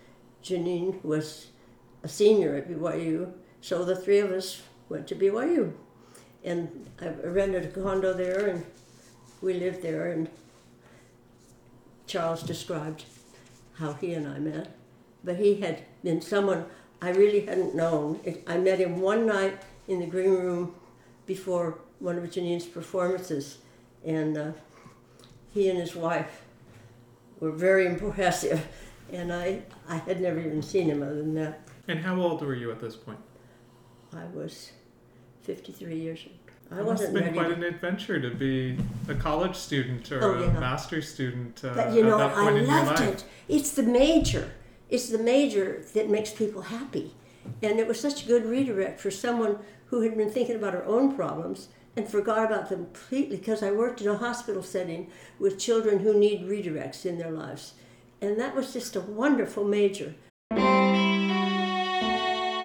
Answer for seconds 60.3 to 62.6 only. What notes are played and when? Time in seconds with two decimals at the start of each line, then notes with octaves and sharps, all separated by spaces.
60.51 A3
60.56 G3 C4
60.93 E4
61.29 F#4
62.01 A3